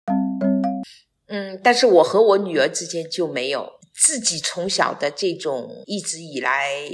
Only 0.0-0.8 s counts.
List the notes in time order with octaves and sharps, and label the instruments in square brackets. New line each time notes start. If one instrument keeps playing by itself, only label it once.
[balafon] G3 C4 F5
G3 C4 C#5
F5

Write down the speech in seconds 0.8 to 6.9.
嗯，但是我和我女儿之间就没有自己从小的这种一直以来